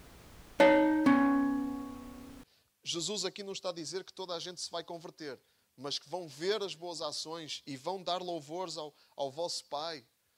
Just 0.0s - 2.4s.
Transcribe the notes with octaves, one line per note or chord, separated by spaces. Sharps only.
D#4 C#5 A5
B3 C#4